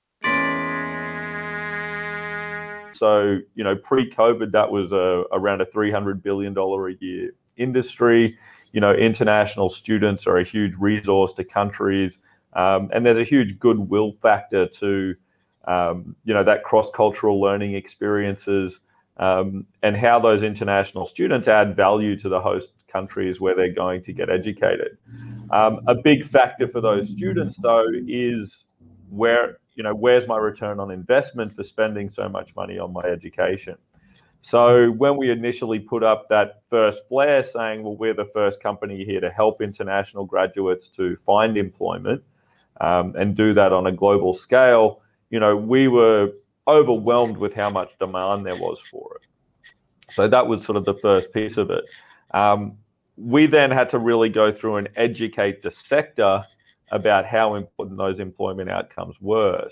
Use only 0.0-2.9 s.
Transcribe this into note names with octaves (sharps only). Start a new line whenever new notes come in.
E2 G#3 A#3 C#4 D5 C6 B6